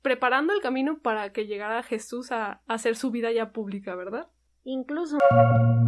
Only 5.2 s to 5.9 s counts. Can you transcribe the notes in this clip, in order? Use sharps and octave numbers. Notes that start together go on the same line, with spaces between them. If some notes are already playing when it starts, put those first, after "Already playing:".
Already playing: C#5 F5
A#2
A#2